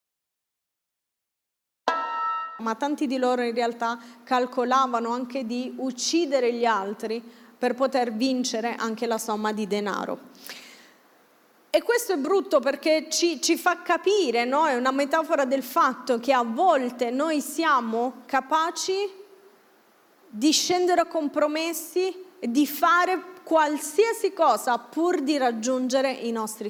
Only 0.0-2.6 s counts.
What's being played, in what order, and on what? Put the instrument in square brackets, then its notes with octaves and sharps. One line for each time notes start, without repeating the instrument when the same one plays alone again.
[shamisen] E4 [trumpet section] A#5 [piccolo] E6